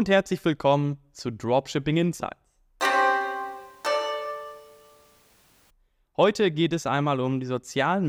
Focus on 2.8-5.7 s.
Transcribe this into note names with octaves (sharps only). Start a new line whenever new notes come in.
C4 C#4 G4 C5
A4 D5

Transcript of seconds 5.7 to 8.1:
Heute geht es einmal um die sozialen